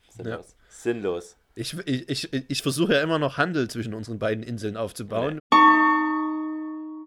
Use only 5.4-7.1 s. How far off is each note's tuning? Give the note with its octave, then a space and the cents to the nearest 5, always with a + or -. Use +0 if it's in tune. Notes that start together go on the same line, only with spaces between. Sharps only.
D#4 +0 A5 +40 C#6 +10